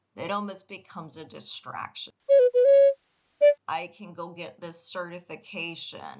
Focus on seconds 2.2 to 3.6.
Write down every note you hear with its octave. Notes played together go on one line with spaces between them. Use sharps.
C#5
B4
B4
C#5
D5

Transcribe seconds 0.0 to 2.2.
It almost becomes a distraction.